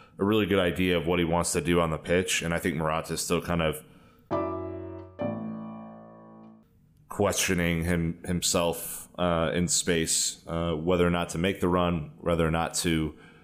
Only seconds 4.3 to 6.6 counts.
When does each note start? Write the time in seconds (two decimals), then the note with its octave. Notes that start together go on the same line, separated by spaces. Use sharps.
4.31 F#2 E4 D5 E5 D6
5.19 A1 D5